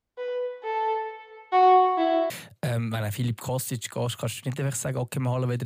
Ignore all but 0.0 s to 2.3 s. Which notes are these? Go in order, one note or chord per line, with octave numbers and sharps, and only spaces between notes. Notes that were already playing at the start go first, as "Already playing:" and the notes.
B4
A4
F#4
E4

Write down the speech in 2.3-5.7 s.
Ähm, wenn du Philipp Kostic gehst, kannst du nicht einfach sagen, okay, wir holen wieder